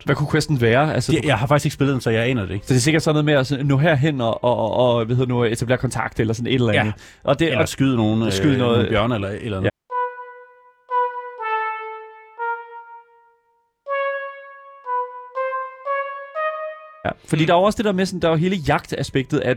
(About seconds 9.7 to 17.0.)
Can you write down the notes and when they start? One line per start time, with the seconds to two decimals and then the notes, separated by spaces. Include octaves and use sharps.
9.90 B4
10.90 B4
11.39 A4
12.39 A#4
13.88 C#5
14.86 B4
15.36 C5
15.86 C#5
16.35 D#5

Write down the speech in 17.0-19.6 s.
ja, fordi der er også det der med, sådan, der er jo hele jagtaspektet af